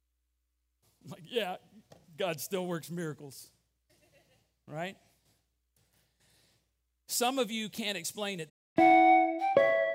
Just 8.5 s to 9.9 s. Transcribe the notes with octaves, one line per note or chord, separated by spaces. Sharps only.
E4 F#5
G5
C#5 E5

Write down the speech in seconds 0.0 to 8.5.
I'm like, yeah, God still works miracles, right? Some of you can't explain it.